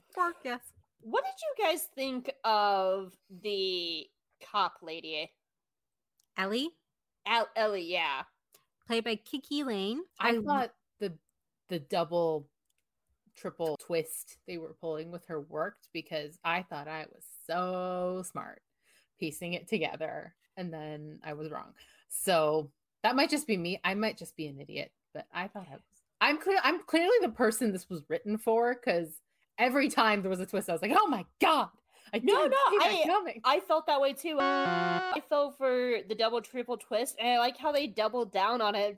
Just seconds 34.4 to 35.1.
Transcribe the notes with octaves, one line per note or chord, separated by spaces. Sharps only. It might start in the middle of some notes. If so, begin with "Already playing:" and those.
Already playing: C#4 F#4
F3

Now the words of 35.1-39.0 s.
I fell for the double triple twist, and I like how they doubled down on it.